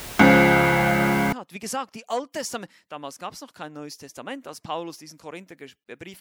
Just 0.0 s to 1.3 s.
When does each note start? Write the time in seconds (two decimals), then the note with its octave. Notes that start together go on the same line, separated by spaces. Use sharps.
0.19 C#2 C#3 F3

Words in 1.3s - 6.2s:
hat. Wie gesagt, die Alttestament, damals gab es noch kein Neues Testament, als Paulus diesen Korintherbrief